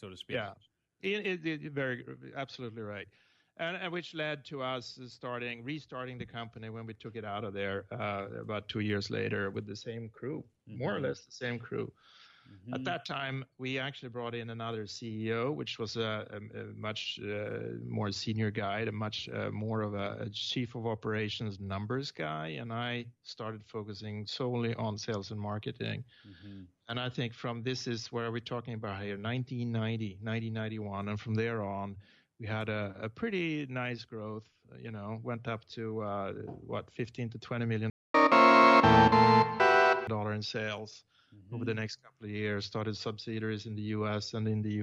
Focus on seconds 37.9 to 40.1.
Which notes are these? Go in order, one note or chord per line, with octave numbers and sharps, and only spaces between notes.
C#4 D#4 A#4 D5
A#3 C#4 F4 C5 C#5 E5
E2 A#2 A3 G5
A#2 A3 C6
F#4 G4 B4 E5